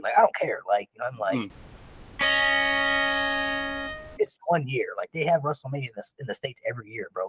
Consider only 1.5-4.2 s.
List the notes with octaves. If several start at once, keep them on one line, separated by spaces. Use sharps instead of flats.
C#4 D#5